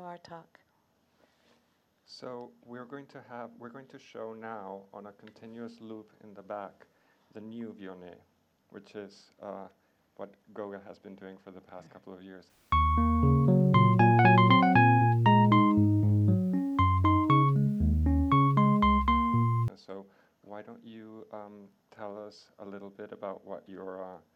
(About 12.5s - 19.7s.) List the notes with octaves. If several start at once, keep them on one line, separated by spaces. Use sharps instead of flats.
D#2 C#6
A#3
C#3
F#3
A#2 C6
A#2 G#5
F#5
F#3 G#5
C6
C4 C6
F#5
A#2 G#5
A#2
G#3 A#5
D#4 C6
G#2
G#2
F#3
C#4
F#2 C6
D#4 C6
C#3 C#6
G#3
D#2
C#4
C#3 C#6
G#3 C6
C2 C6
A#3 C6
A#2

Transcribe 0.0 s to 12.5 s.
our talk. So we're going to have we're going to show now on a continuous loop in the back the new Vionnet, which is uh, what Goga has been doing for the past couple of years.